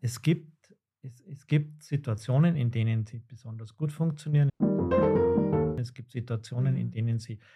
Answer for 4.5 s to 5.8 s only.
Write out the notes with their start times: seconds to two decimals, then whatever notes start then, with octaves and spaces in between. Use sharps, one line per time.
4.60 D#3 G3
4.79 F2
4.91 C5
4.97 D#3 G3
5.03 A4
5.15 F2 A#4
5.34 D#3 G3
5.52 D#2 A4